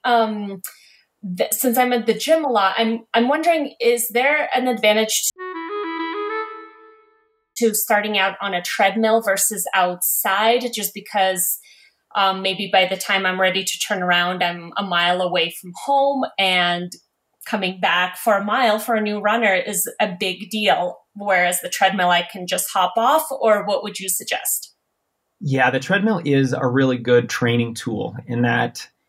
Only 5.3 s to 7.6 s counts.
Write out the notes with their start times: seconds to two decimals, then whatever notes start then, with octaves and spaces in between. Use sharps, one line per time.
5.39 F#4
5.54 E4
5.69 G#4
5.84 E4
5.99 E4
6.14 G#4
6.29 A4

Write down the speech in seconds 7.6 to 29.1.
to starting out on a treadmill versus outside? Just because um, maybe by the time I'm ready to turn around, I'm a mile away from home and coming back for a mile for a new runner is a big deal. Whereas the treadmill, I can just hop off, or what would you suggest? Yeah, the treadmill is a really good training tool in that,